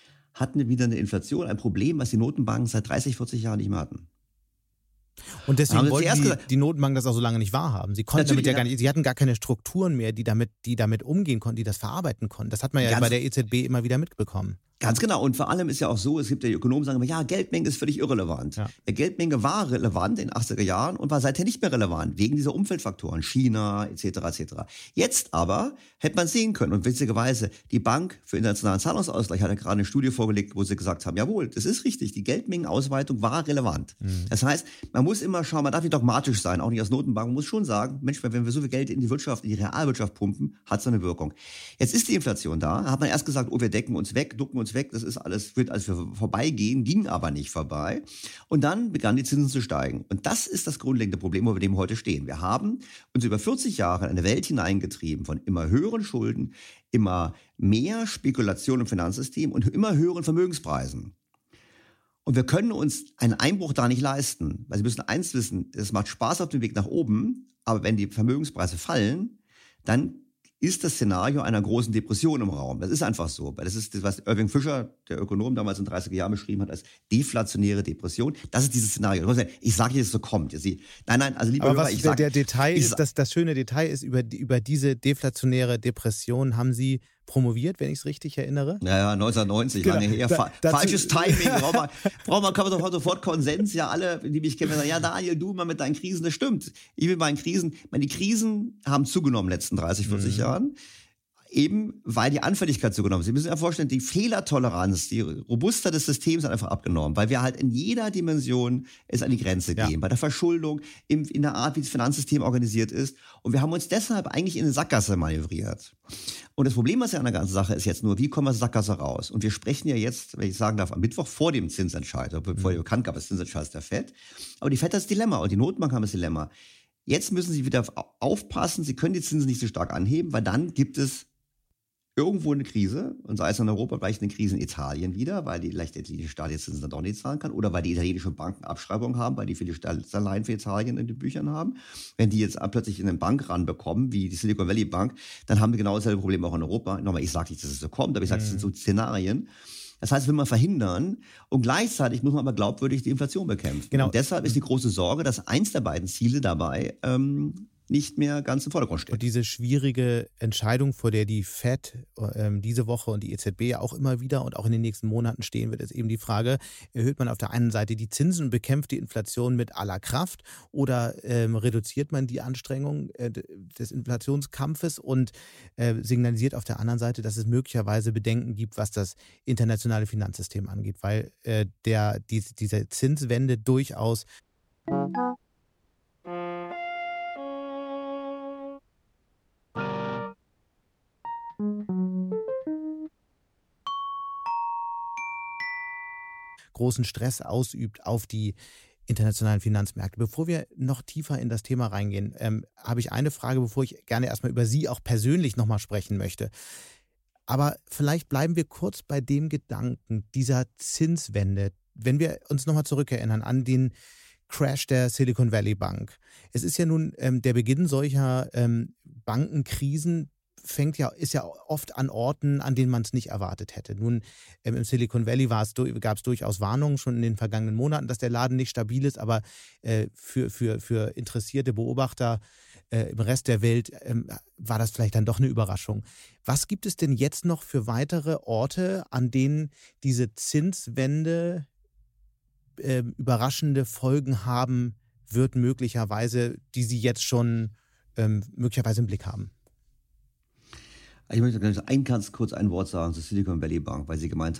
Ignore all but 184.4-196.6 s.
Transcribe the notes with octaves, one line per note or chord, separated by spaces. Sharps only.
C#3 F#3 E4
B3 G#5
F3
F5
C#4
G1 B2 G3 A#4 D5 F6 D#7
A#5
G#3
F#3
A4
C5
D#4
C#6
A#5
D7
B6